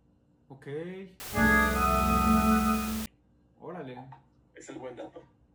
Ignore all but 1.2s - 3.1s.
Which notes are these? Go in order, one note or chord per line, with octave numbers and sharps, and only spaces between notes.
F1 C2 A3 D4 G#4
E5 F#5 D#6